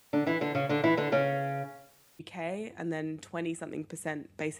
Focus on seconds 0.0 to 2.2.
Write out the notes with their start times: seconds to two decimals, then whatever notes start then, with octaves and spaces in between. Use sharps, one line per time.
0.13 D3 D4
0.26 E3 E4
0.41 D3 D4
0.55 C#3 C#4
0.69 D3 D4
0.84 E3 E4
0.97 D3 D4
1.12 C#3 C#4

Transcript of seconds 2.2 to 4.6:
UK and then 20 something percent based